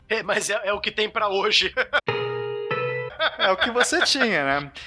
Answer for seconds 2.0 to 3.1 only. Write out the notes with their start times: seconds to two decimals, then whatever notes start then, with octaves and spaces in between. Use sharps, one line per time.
2.08 B2 G#4 A#4
2.71 C3 A4 B4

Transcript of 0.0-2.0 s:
É, mas é, é o que tem para hoje.